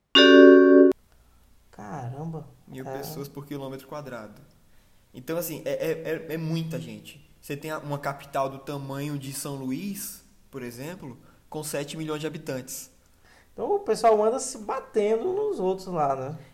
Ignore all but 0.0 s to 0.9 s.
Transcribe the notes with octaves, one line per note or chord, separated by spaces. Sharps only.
C#4 F#4 G4 A4 D5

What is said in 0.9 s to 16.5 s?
Caramba! Mil é. pessoas por quilômetro quadrado. Então, assim, é, é, é, é muita gente. Você tem uma capital do tamanho de São Luís, por exemplo, com 7 milhões de habitantes. Então o pessoal anda se batendo nos outros lá, né?